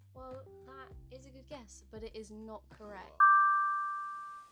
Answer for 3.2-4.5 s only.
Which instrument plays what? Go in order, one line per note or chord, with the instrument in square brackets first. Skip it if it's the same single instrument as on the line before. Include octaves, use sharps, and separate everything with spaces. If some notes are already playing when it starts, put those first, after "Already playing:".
Already playing: [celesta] D6 G6